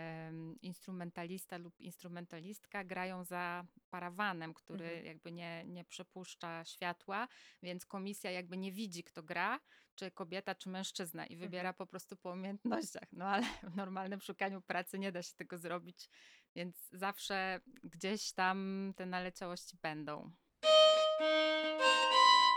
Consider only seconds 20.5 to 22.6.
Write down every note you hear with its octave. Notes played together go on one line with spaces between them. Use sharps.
D#5
D#4
C5 A#5
B5 C6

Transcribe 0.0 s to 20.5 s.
instrumentalista lub instrumentalistka grają za parawanem, który Mhm. jakby nie, nie przepuszcza światła, więc komisja jakby nie widzi, kto gra, czy kobieta, czy mężczyzna i wybiera Mhm. po prostu po umiejętnościach. No ale w normalnym szukaniu pracy nie da się tego zrobić, więc zawsze gdzieś tam te naleciałości będą.